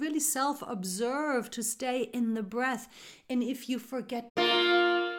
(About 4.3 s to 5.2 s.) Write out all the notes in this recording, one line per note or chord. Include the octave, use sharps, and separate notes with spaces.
A#3 F4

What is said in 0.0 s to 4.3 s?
really self observe, to stay in the breath. And if you forget